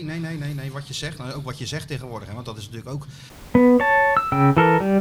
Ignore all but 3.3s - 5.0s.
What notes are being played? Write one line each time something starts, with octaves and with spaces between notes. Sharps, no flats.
B3
C#5 A5
E6
C#3 G5 E6
E3 A4 A#4
G3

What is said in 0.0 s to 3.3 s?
Nee, nee, nee, nee. Wat je zegt, nou, ook wat je zegt tegenwoordig. Hè, want dat is natuurlijk ook,